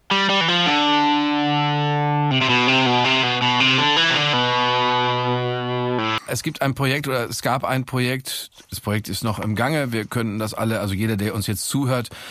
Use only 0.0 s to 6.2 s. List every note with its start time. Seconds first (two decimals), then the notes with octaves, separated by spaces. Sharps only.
0.11 G3
0.29 G3
0.41 E3
0.49 F3
0.66 D3
2.31 C3
2.42 C3
2.50 B2
2.68 C3
2.86 B2
3.05 C3
3.23 B2
3.42 B2
3.60 C3
3.78 D3
3.97 E3
4.10 C3
4.16 D3
4.33 B2
5.98 A2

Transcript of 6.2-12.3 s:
Es gibt ein Projekt oder es gab ein Projekt, das Projekt ist noch im Gange, wir können das alle, also jeder, der uns jetzt zuhört,